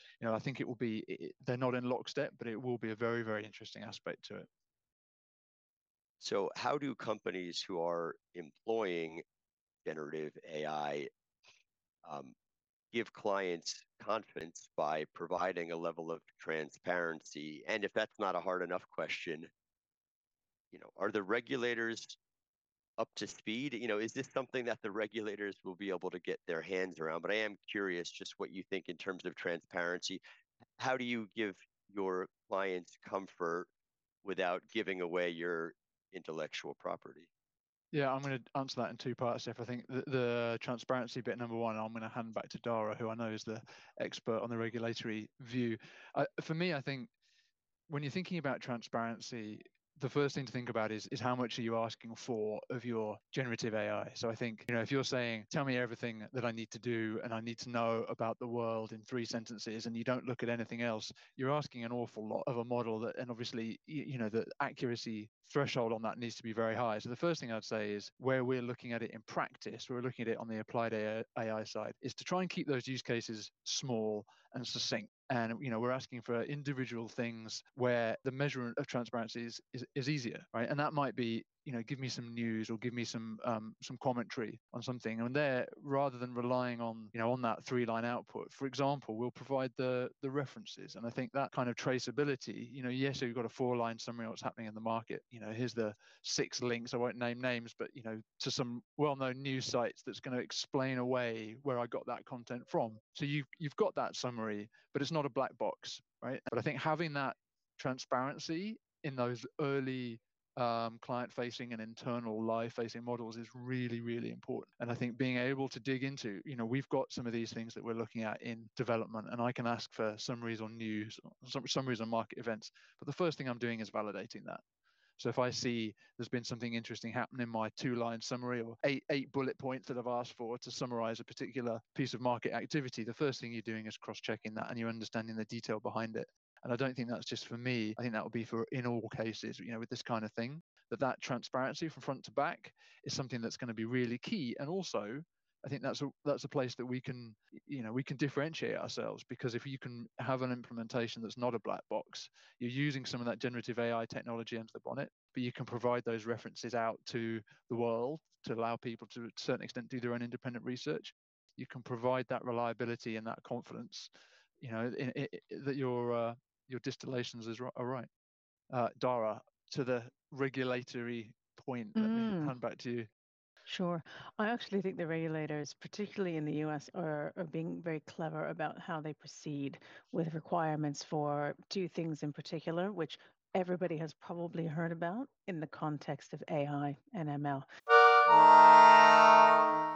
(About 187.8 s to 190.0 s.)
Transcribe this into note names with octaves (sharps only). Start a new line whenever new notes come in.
A#4 D5 F#5
D#3 A3 A#5